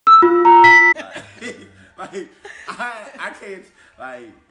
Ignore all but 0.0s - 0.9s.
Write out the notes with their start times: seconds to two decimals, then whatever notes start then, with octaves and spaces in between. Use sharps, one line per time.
0.07 E6
0.22 F4
0.45 A#5
0.64 B6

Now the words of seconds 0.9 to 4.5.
Like, like I I can't like.